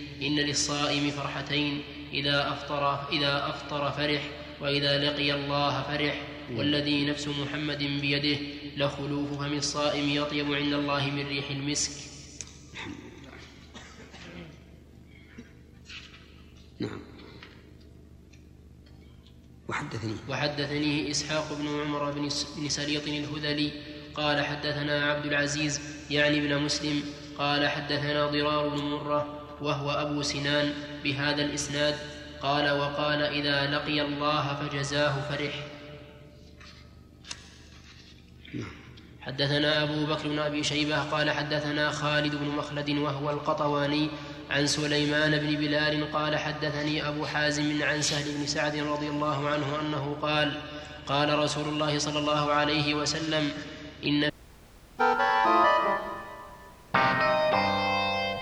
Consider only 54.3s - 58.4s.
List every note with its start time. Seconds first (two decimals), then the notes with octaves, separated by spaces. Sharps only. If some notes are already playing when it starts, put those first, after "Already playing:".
55.00 B3 A4 A#4 G5
55.19 C#5 G5 A5 B5
55.45 A3 E4 F4 D#6
55.64 D5 D#5 B5
55.83 G3 G#3
56.94 B1 C3 D#4 G4
57.21 D#5
57.53 G2 C5